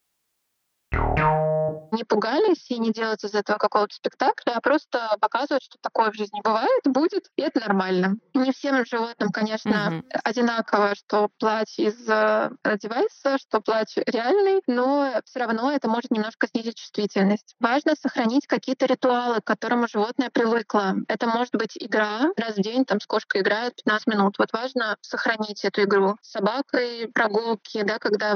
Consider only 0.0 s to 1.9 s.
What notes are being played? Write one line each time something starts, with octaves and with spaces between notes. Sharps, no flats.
D#1
D#3